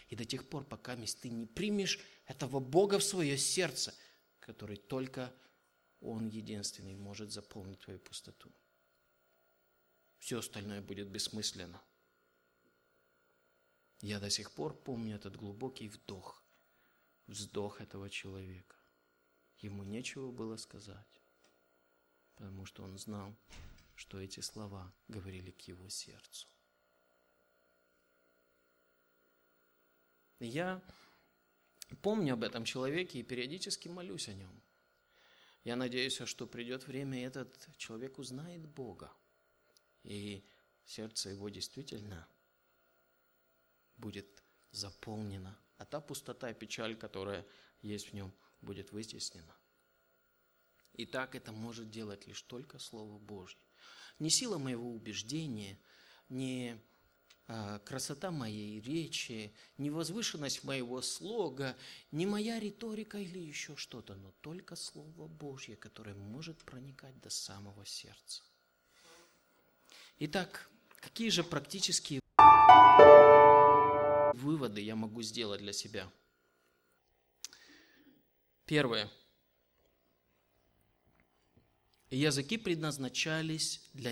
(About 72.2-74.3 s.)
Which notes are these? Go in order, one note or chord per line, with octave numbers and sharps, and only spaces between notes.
A5 D6
F#5 B5
A4 D5